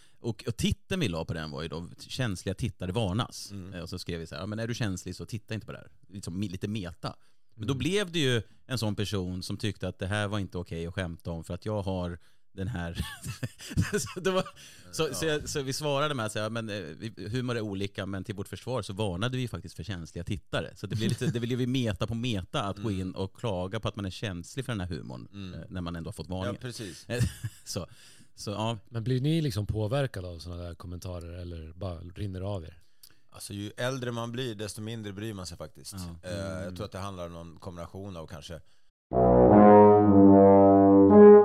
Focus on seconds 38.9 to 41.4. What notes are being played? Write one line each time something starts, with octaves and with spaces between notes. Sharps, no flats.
B1
G#2
G2
G#3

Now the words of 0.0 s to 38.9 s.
Och, och titeln vi la på den var ju då känsliga tittare varnas. Eh, Och så skrev vi så här, men är du känslig så titta inte på det här. Liksom, lite meta. Men då blev det ju en sån person som tyckte att det här var inte okej att skämta om för att jag har den här... så, det var, så, så, jag, så vi svarade med att säga, men eh, humor är olika, men till vårt försvar så varnade vi faktiskt för känsliga tittare. Så det blir lite, det blev ju meta på meta att gå in och klaga på att man är känslig för den här humorn, eh, när man ändå har fått Ja, varningar. precis. så, så ja, Men blir ni liksom påverkade av sådana där kommentarer eller bara rinner det av er? Alltså ju äldre man blir, desto mindre bryr man sig faktiskt. Ja. Eh, jag tror att det handlar om någon kombination av kanske